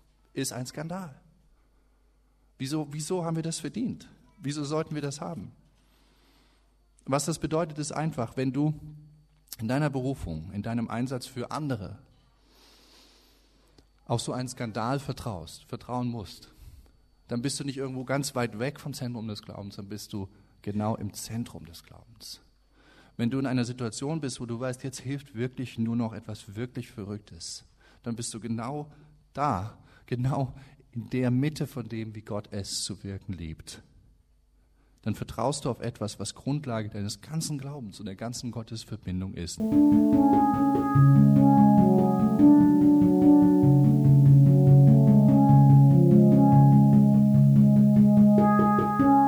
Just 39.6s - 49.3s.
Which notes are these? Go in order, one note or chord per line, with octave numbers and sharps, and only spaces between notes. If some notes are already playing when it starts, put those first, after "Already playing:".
Already playing: A3
D4
A3
C#4
G#4
C#4
G#4
C#3
G#3
C#4
G#3
F#3
G#4
A3
D4
F#3
D4
F#3
D4
F#3
C#3
A3
C#3
C#3
F#3
C#3
A3
G#3
C#4
C#3
C#3
F3
G#3
C#4
C#3
G#3
G#3
G#3
C#3
G#3
G#3
G#3
G#3
G#4
G#4
G#4
C#4